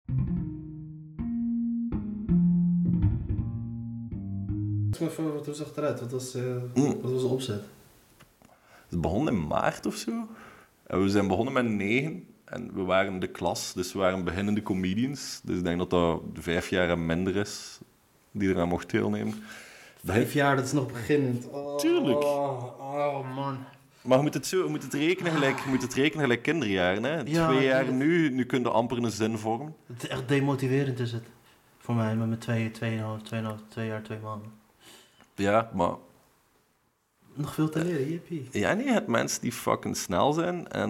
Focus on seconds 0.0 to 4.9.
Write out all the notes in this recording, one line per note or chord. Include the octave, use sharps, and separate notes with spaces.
C3
G3
F3
D#3
A#3
G#3
F3
A#2
G#2
G2
A#2
G2
G#2
A#2
G2
G#2